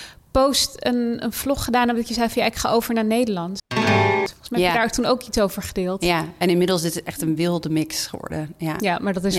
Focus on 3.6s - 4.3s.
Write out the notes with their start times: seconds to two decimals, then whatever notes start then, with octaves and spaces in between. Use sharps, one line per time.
3.71 B2
3.76 A3
3.82 G#2
3.87 G3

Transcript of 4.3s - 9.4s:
Volgens mij heb Ja. je daar toen ook iets over gedeeld. Ja, en inmiddels is het echt een wilde mix geworden. Ja, Ja, maar dat is Ja.